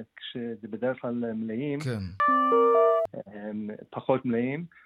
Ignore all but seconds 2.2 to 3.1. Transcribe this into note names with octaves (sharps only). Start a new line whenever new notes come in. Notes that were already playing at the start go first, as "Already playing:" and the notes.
Already playing: D5
C4
A#4
E5